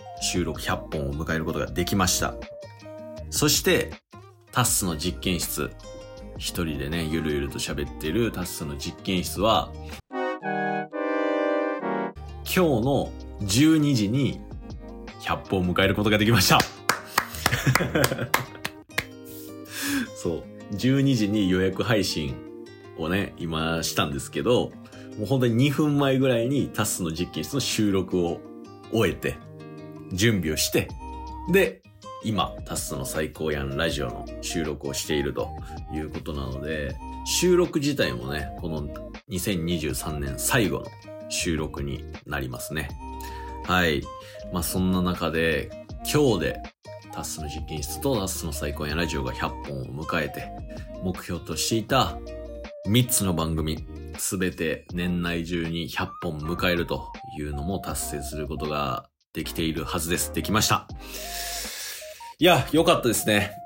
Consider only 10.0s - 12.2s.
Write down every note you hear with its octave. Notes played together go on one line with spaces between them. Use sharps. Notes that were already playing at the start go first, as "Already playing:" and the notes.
C4 D#4 F#4
D#3 G3 F#5 G#5
D4 D#4 G4 B4 C5 D5
E3 G3 A#3 C#4 E4 F#4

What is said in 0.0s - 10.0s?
収録100本を迎えることができました。そして、タッスの実験室。一人でね、ゆるゆると喋ってるタッスの実験室は、